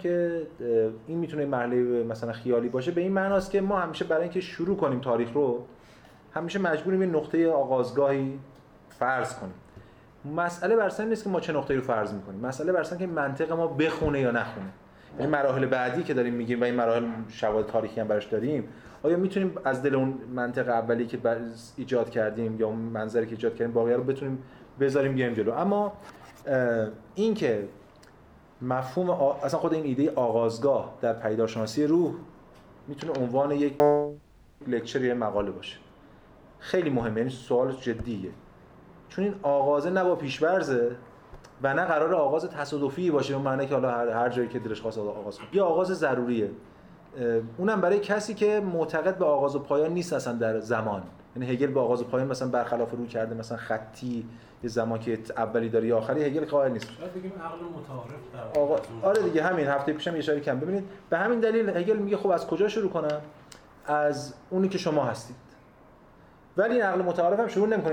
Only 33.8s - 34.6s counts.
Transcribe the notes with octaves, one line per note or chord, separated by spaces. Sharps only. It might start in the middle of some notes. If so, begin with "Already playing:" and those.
Already playing: D3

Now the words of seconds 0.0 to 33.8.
که این می‌تونه مرحله مثلا خیالی باشه. به این معناست که ما همیشه برای اینکه شروع کنیم تاریخ رو همیشه مجبوریم یه نقطه آغازگاهی فرض کنیم. مسئله بر نیست که ما چه نقطه‌ای رو فرض می‌کنیم. مسئله بر که منطق ما بخونه یا نخونه. یعنی مراحل بعدی که داریم میگیم و این مراحل شواهد تاریخی هم براش داریم آیا می‌تونیم از دل اون منطق اولی که ایجاد کردیم یا اون منظری که ایجاد کردیم باقی رو بتونیم بذاریم بیایم جلو؟ اما این که مفهوم اصلا خود این ایده آغازگاه در پیداشناسی روح می‌تونه عنوان یک